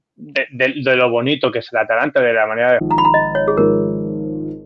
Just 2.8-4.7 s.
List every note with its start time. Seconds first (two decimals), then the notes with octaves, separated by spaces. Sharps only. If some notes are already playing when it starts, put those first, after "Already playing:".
Already playing: G#1 G#2 F3
2.91 A#5
2.98 B5
3.05 A#5
3.14 D#5
3.35 C#5
3.48 G#4
3.57 G#1 G#2 F3 A#4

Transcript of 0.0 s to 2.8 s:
de, de, lo bonito que es el Atalanta, de la manera de